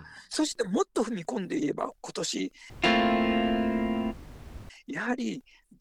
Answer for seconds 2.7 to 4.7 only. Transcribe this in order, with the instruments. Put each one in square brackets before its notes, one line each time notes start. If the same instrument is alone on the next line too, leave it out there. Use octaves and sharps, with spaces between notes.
[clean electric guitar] A3 A#3 C4 E4 F4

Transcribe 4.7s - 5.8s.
やはり